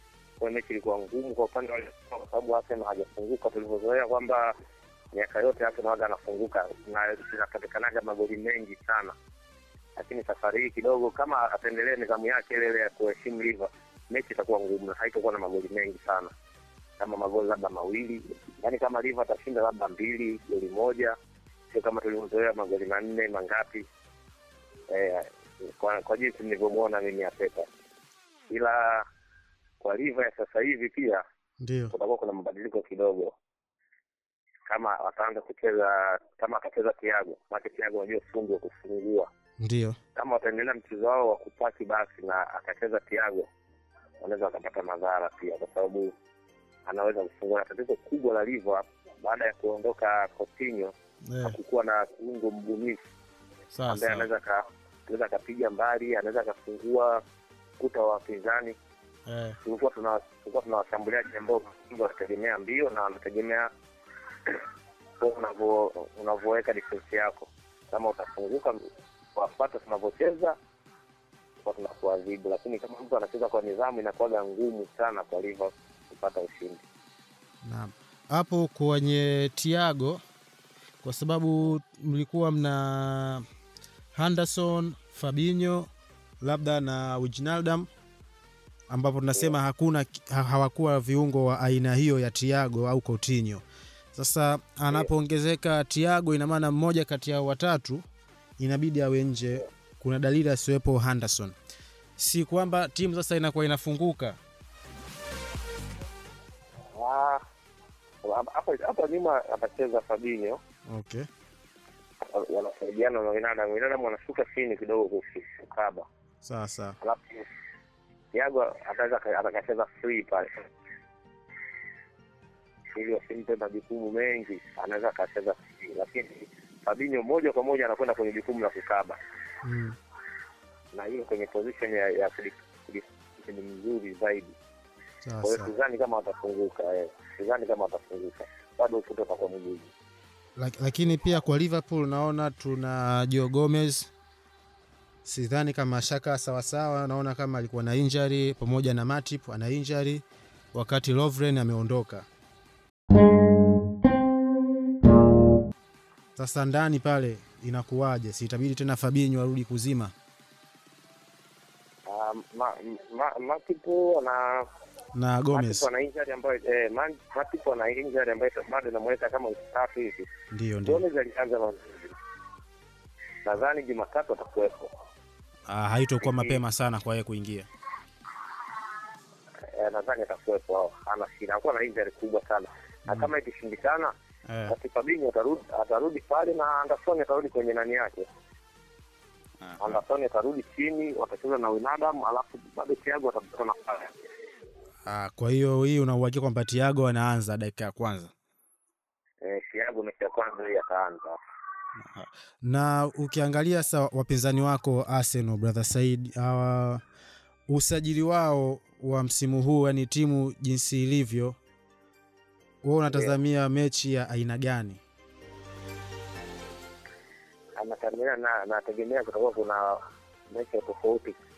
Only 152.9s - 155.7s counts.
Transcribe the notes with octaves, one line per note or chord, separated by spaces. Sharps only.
G2 G#3
C4
D#1 A#2 G#3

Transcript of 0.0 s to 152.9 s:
Kwa mechi ilikuwa ngumu kwa upande wa kwa sababu Arsenal hajafunguka. Tulivyozoea kwamba miaka yote Arsenal waga anafunguka na zinapatikanaga magoli mengi sana, lakini safari hii kidogo, kama ataendelea nidhamu yake ile ile ya kuheshimu Liva, mechi itakuwa ngumu na haitakuwa na magoli mengi sana, kama magoli labda mawili, yaani kama Liva atashinda labda mbili goli moja, sio kama tulivyozoea magoli manne mangapi. Eh, kwa, kwa jinsi nilivyomwona mimi Arteta, ila kwa Liva ya sasa hivi pia ndio. kutakuwa kuna mabadiliko kidogo, kama wataanza kucheza kama atacheza Thiago, maana Thiago unajua fundi wa kufungua. ndio. Kama wataendelea mchezo wao wa kupaki basi na akacheza Thiago, wanaweza wakapata madhara pia, kwa sababu anaweza kufungua. Na tatizo kubwa la Liva baada ya kuondoka Coutinho, eh, hakukuwa na kiungo mbunifu ambaye anaweza ka- anaweza akapiga mbali, anaweza akafungua kuta wa wapinzani. eh, Tulikuwa tuna tulikuwa tuna washambuliaji ambao wanategemea mbio na wanategemea unavyo unavyoweka defense yako, kama utafunguka wapata tunavyocheza kwa tunakuadhibu, lakini kama mtu anacheza kwa nidhamu inakuwaga ngumu sana kwa Liverpool kupata ushindi. naam. Hapo kwenye Tiago kwa sababu mlikuwa mna Henderson, Fabinho labda na Wijnaldum ambapo tunasema hakuna hawakuwa viungo wa aina hiyo ya Tiago au Coutinho. Sasa anapoongezeka Tiago, ina maana mmoja kati ya watatu inabidi awe nje. Kuna dalili asiwepo Henderson, si kwamba timu sasa inakuwa inafunguka. Ah, hapa nyuma atacheza Fabinho, Okay, wanasaidiana na Wijnaldum. Wijnaldum wanashuka chini kidogo kukaba sawa sawa. alafu Thiago ataweza atakacheza free pale ili wasimpe majukumu mengi, anaweza akacheza free, lakini Fabinho moja kwa moja anakwenda kwenye jukumu la kukaba, Mm. na hiyo kwenye position ya, ya ni mzuri zaidi. Kwa hiyo sidhani kama watafunguka, eh, sidhani kama watafunguka, bado ukuta utakuwa mgumu. Lak- lakini pia kwa Liverpool naona tuna Joe Gomez, sidhani kama shaka sawasawa. Naona kama alikuwa na injury pamoja na Matip ana injury, wakati Lovren ameondoka.